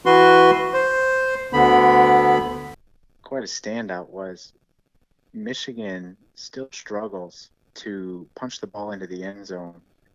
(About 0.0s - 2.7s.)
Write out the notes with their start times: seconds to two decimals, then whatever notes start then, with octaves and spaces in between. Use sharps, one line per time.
0.06 E3 F#4 B4 C6
0.74 C5
1.53 D2 D3 B3 B5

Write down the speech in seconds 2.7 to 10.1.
quite a standout was Michigan still struggles to punch the ball into the end zone